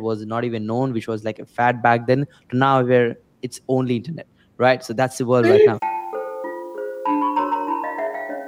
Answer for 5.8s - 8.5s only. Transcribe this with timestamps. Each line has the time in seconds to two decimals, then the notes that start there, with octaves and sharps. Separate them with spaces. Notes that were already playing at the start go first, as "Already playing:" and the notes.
5.82 F4 G5 A5
6.13 A4 C5
6.44 F4
6.75 G#4 C5
7.05 D4 A5 B5
7.21 B5 C#6
7.36 F#4 A#4 C#5 A#5 C6
7.52 A#5 C6
7.67 E4 A5 B5
7.84 D#5 F5
7.98 G#4 C#5 E5 F#5
8.14 F5 G5
8.29 C#4 C#5 D#5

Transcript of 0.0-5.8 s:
was not even known, which was like a fad back then, to now where it's only internet, right? So that's the world right now.